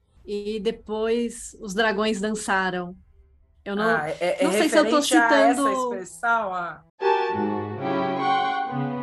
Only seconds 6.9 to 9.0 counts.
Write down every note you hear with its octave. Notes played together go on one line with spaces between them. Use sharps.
F#4 G4 A#4 G#5 A5
G#2 F#4
C#3 F#3 C#4 E4 G4
F#5 G5 C6 C#6
C#3 B3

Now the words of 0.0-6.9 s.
e depois os dragões dançaram. Eu não, ah, é, é não sei se eu estou citando. essa expressão, ah.